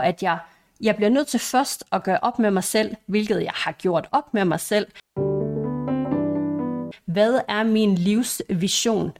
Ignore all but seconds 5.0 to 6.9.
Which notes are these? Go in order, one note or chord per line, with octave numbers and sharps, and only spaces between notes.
D2 D3 G3
A3
A3
B3
C4
C4
G2 E3 D4
D4
B3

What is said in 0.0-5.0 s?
at jeg jeg bliver nødt til først at gøre op med mig selv, hvilket jeg har gjort op med mig selv.